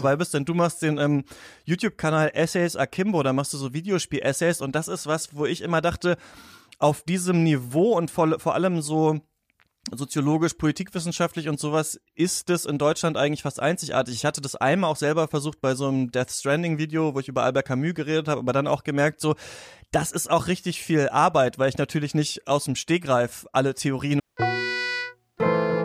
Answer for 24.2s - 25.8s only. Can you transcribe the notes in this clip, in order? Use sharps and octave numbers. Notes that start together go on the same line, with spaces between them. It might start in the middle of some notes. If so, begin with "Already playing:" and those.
A#2 F#4 B4
E3 A3 F4 C5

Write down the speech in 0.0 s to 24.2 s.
dabei bist, denn du machst den ähm, YouTube-Kanal Essays Akimbo, da machst du so Videospiel-Essays und das ist was, wo ich immer dachte, auf diesem Niveau und vor, vor allem so soziologisch, politikwissenschaftlich und sowas ist es in Deutschland eigentlich fast einzigartig. Ich hatte das einmal auch selber versucht bei so einem Death Stranding Video, wo ich über Albert Camus geredet habe, aber dann auch gemerkt so, das ist auch richtig viel Arbeit, weil ich natürlich nicht aus dem Stegreif alle Theorien